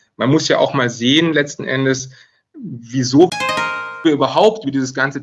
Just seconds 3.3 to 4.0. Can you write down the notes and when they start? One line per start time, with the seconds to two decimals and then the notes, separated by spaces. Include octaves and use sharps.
3.32 G#5
3.40 C5
3.49 D#5
3.57 A#4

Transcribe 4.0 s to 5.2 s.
wir überhaupt über dieses ganze